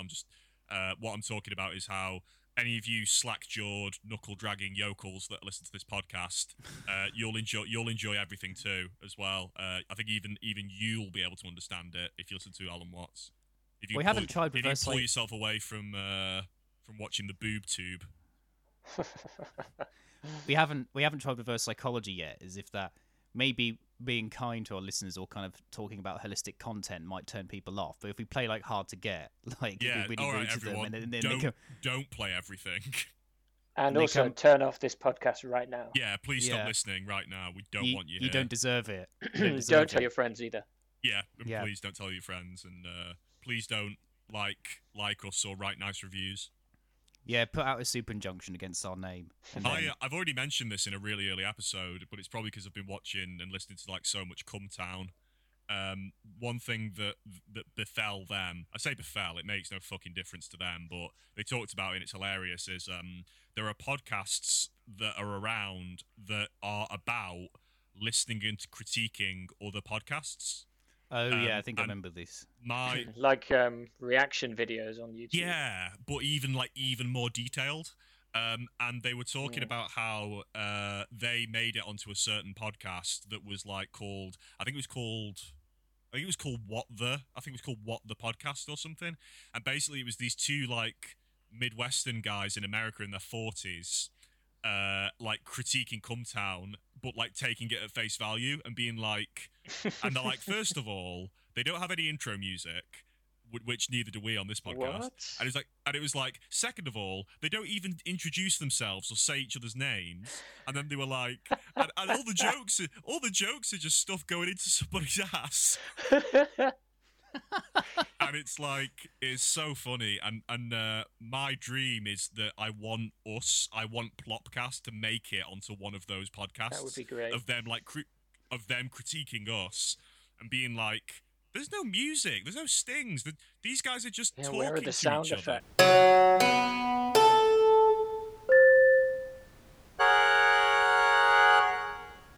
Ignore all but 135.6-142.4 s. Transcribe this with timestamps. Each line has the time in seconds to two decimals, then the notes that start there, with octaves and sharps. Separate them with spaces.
135.79 F#3
136.40 B3
137.15 A4
138.49 C5 A6
139.99 G#4 A#4 C#5 F#5 F#6